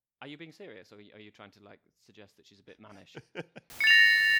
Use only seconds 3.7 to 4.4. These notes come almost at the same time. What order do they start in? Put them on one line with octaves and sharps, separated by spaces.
C#7 A6 F7 A#6